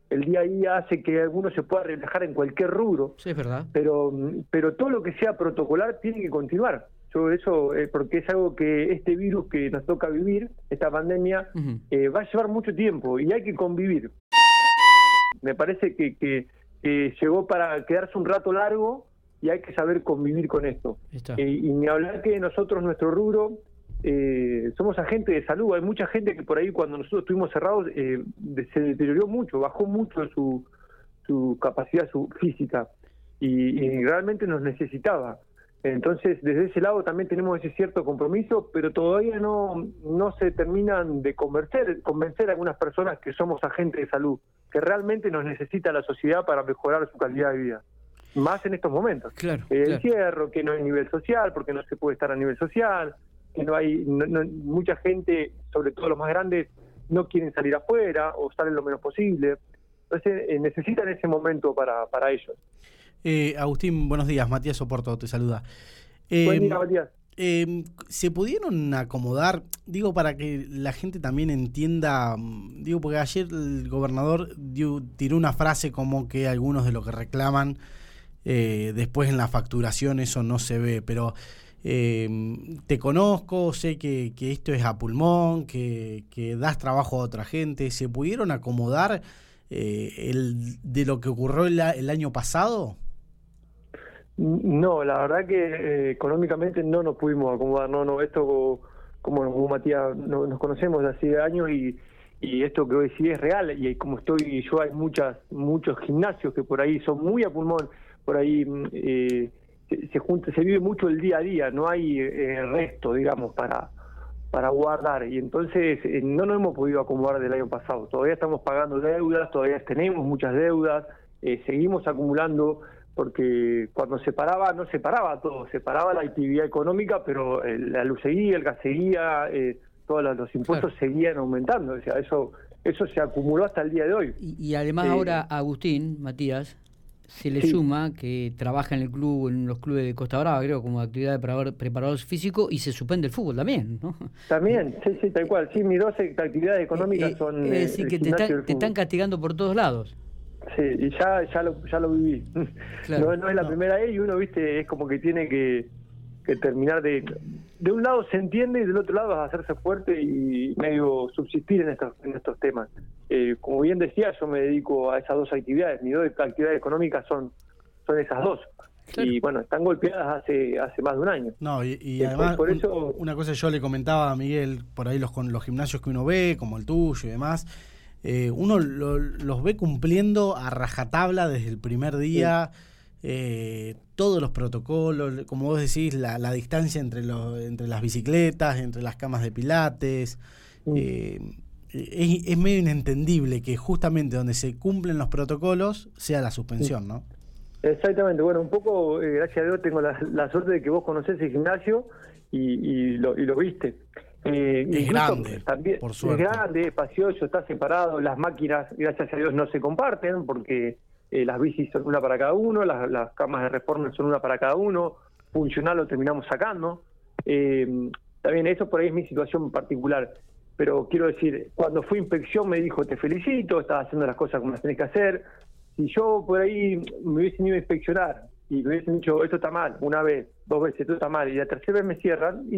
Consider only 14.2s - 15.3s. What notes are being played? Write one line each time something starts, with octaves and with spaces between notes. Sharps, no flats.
A#5
B5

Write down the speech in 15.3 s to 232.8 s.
Me parece que, que, llegó para quedarse un rato largo y hay que saber convivir con esto. Eh, y ni hablar que nosotros, nuestro rubro, somos agentes de salud. Hay mucha gente que por ahí cuando nosotros estuvimos cerrados se deterioró mucho, bajó mucho su, su capacidad su física y realmente nos necesitaba. Entonces, desde ese lado también tenemos ese cierto compromiso, pero todavía no, no se terminan de convencer, convencer a algunas personas que somos agentes de salud, que realmente nos necesita la sociedad para mejorar su calidad de vida. Más en estos momentos. Claro, el encierro, que no hay nivel social, porque no se puede estar a nivel social, que no hay mucha gente, sobre todo los más grandes, no quieren salir afuera o salen lo menos posible. Entonces, eh, necesitan ese momento para, para ellos. Eh, Agustín, buenos días. Matías Soporto te saluda. Buen día, em, Matías. Em, ¿Se pudieron acomodar, digo, para que la gente también entienda, mm, digo, porque ayer el gobernador tiró una frase como que algunos de lo que reclaman eh, después en la facturación eso no se ve, pero em, te conozco, sé que, esto es a pulmón, que, das trabajo a otra gente, ¿se pudieron acomodar eh, el, de lo que ocurrió el año pasado? No, la verdad que eh, económicamente no nos pudimos acomodar, no, no, esto como, Matías nos conocemos de hace años y, y esto que hoy sí es real y como estoy yo hay muchas muchos gimnasios que por ahí son muy a pulmón, por ahí mm, eh, se, junta, se vive mucho el día a día, no hay eh, resto, digamos, para para guardar y entonces eh, no nos hemos podido acomodar del año pasado. Todavía estamos pagando deudas, todavía tenemos muchas deudas, seguimos acumulando porque cuando se paraba, no se paraba todo, se paraba la actividad económica, pero la luz seguía, el gas seguía, eh, todos los, impuestos seguían aumentando, o sea, eso, eso se acumuló hasta el día de hoy. Y, además ahora Agustín, Matías, se le suma que trabaja en el club, en los clubes de Costa Brava, creo, como actividad de preparador físico, y se suspende el fútbol también, ¿no? También, sí, sí, tal cual. Sí, mis dos actividades económicas eh, son... Es decir, que te están castigando por todos lados. Sí, y ya, ya, lo, ya lo viví. No, no, es la primera vez y uno, viste, es como que tiene que, que terminar de... De un lado se entiende y del otro lado hacerse fuerte y medio subsistir en estos, en estos temas. Eh, como bien decía, yo me dedico a esas dos actividades. Mis dos actividades económicas son, son esas dos. Y bueno, están golpeadas hace hace más de un año. No, y, además, por eso, una cosa yo le comentaba a Miguel, por ahí los, con los gimnasios que uno ve, como el tuyo y demás, eh, uno los ve cumpliendo a rajatabla desde el primer día. Eh, todos los protocolos, como vos decís, la, distancia entre, los, entre las bicicletas, entre las camas de pilates. Eh, es, medio inentendible que justamente donde se cumplen los protocolos sea la suspensión, ¿no? Exactamente, bueno, un poco, gracias a Dios, tengo la, suerte de que vos conocés el gimnasio y, lo, y lo viste. Eh, es grande, también, por suerte. Es grande, espacioso, está separado. Las máquinas, gracias a Dios, no se comparten porque eh, las bicis son una para cada uno, las, camas de reforma son una para cada uno. Funcional lo terminamos sacando. Eh, también eso por ahí es mi situación particular. Pero quiero decir, cuando fui inspección me dijo, te felicito, estás haciendo las cosas como las tenés que hacer. Si yo por ahí me hubiesen ido a inspeccionar y me hubiesen dicho, esto está mal, una vez, dos veces, esto está mal, y la tercera vez me cierran, y